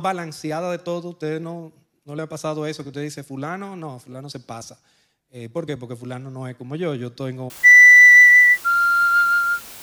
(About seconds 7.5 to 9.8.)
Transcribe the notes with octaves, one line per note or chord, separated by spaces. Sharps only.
B6
F6